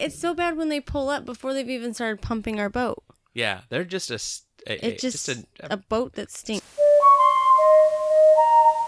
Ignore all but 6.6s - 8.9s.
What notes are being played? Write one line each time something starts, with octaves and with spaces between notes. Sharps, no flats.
D5
C#6
C6
D#5
D#5
A#5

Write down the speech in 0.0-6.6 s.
It's so bad when they pull up before they've even started pumping our boat. Yeah, they're just a, a- It's just, a, a, boat that stinks.